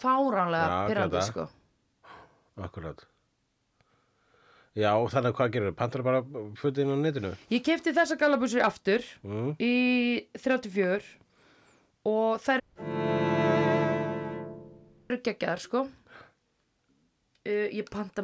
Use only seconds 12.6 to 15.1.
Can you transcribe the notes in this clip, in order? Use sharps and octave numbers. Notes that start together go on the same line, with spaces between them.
G#2 D3 F3 A3 E4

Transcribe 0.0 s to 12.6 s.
fáránlega pyrrandi, sko. akkurat. Já, og þannig að hvað gerir Pantar bara fötið inn á netinu? Ég kefti þessa gallabuxur aftur Mm. í 34 og þær